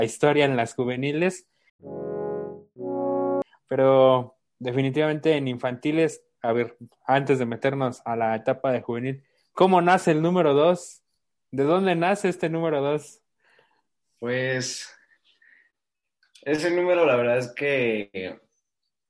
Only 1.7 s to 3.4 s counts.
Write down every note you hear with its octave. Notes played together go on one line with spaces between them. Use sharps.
F#2 C#3 E3 G#3
B2 F#3 C#4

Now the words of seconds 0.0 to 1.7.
historia en las juveniles.